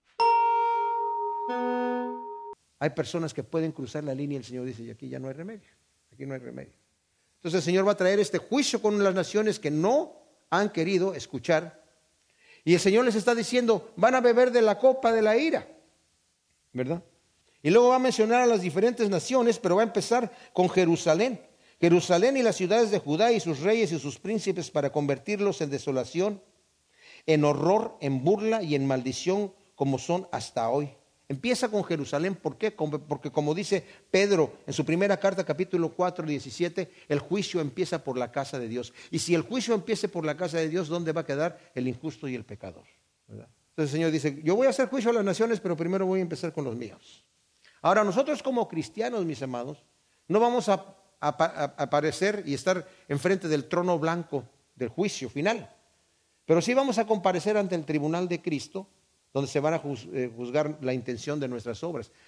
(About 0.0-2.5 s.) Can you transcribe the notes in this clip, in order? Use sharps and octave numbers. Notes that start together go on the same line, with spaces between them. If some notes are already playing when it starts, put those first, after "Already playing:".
G#4 A#4 A#5
B3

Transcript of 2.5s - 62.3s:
Hay personas que pueden cruzar la línea y el Señor dice, y aquí ya no hay remedio. Aquí no hay remedio. Entonces el Señor va a traer este juicio con las naciones que no han querido escuchar. Y el Señor les está diciendo, van a beber de la copa de la ira. ¿Verdad? Y luego va a mencionar a las diferentes naciones, pero va a empezar con Jerusalén. Jerusalén y las ciudades de Judá y sus reyes y sus príncipes para convertirlos en desolación en horror, en burla y en maldición como son hasta hoy. Empieza con Jerusalén, ¿por qué? Porque como dice Pedro en su primera carta, capítulo 4, 17, el juicio empieza por la casa de Dios. Y si el juicio empieza por la casa de Dios, ¿dónde va a quedar el injusto y el pecador? Entonces el Señor dice, yo voy a hacer juicio a las naciones, pero primero voy a empezar con los míos. Ahora nosotros como cristianos, mis amados, no vamos a, aparecer y estar enfrente del trono blanco del juicio final, pero sí vamos a comparecer ante el tribunal de Cristo, donde se van a eh, juzgar la intención de nuestras obras.